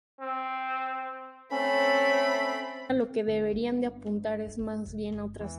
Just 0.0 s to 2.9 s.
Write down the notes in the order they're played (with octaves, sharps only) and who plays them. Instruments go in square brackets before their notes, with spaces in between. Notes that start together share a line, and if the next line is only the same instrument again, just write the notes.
[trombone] C4
[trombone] A3 [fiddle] C4 B5 [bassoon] C#4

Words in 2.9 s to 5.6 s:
a lo que deberían de apuntar es más bien a otras